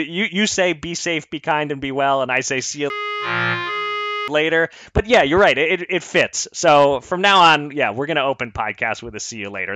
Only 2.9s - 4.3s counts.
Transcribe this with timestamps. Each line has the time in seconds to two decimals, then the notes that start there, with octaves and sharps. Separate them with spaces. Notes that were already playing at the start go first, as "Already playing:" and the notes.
Already playing: G#4
3.22 A#2 F3 F4
3.66 G#4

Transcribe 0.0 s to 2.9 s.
You you say be safe, be kind, and be well, and I say see you